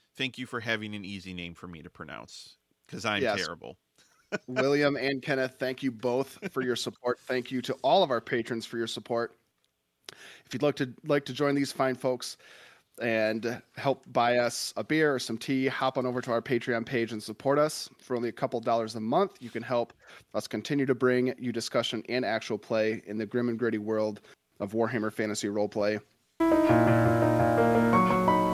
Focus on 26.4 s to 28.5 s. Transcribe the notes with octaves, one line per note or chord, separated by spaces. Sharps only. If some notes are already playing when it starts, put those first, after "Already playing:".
Already playing: E4
D#4
A#2
A#2
A#2
D#4
A#2
A#3
A#3
F#3 C#6
F#3 C#6
D#4 B5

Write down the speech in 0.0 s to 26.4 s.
thank you for having an easy name for me to pronounce because I'm yes. terrible. William and Kenneth, thank you both for your support. Thank you to all of our patrons for your support. If you'd like to like to join these fine folks and help buy us a beer or some tea, hop on over to our Patreon page and support us for only a couple dollars a month. You can help us continue to bring you discussion and actual play in the grim and gritty world of Warhammer Fantasy Roleplay.